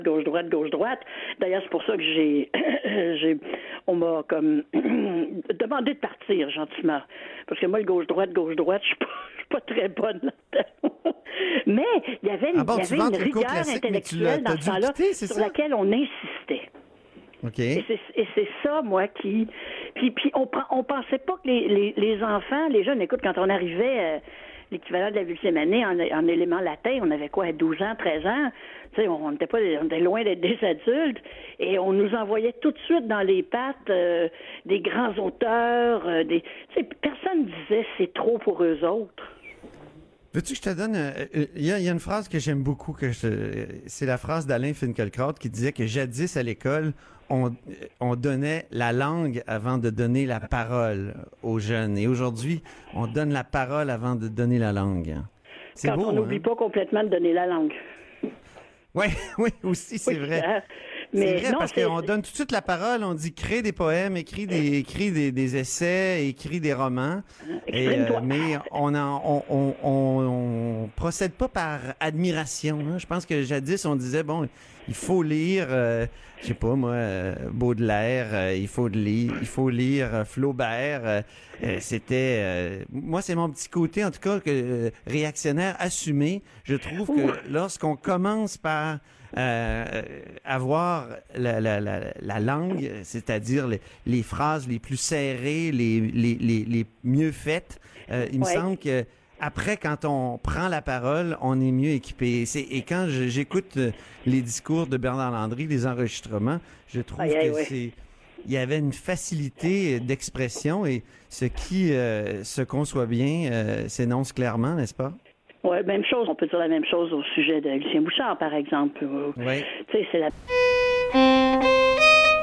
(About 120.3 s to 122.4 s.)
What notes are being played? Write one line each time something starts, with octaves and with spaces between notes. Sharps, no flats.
B4
C4
C5
D#5